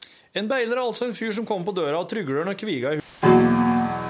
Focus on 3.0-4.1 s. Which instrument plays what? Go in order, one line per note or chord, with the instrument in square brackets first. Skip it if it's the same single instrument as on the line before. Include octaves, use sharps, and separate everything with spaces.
[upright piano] E2 B2 F#3 [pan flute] A#3